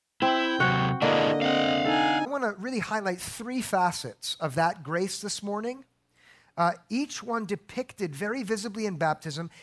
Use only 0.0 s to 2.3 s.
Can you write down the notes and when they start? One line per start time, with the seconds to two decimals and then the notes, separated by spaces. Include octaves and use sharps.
0.22 C4 E4 G5
0.60 C3 F#3 F#4 F#5
1.02 D3 A#3 D4 E4 G#4 D#5
1.42 C4 D#5 F5 F#5
1.85 D#4 A4 G#5